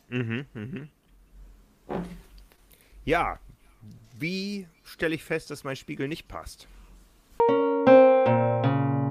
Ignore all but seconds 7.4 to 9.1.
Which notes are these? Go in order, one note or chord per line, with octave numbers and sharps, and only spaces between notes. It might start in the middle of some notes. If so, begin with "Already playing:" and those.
Already playing: A#4 A#5
C#4
C4
A#2
C#3